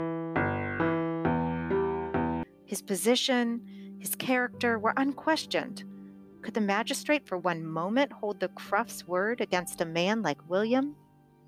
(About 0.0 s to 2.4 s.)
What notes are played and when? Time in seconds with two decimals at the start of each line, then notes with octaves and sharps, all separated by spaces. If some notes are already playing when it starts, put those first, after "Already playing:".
Already playing: E3
0.36 G1
0.80 E3
1.25 E2
1.70 G3
2.14 E2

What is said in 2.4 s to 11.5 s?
His position, his character were unquestioned. Could the magistrate for one moment hold the Cruff's word against a man like William?